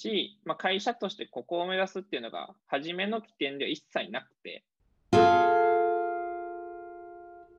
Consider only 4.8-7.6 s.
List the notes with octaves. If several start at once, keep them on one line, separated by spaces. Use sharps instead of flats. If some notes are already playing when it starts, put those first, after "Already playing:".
F4 G#4 A4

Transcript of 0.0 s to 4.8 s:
し、まあ、会社としてここを目指すっていうのが、初めの起点では一切なくて、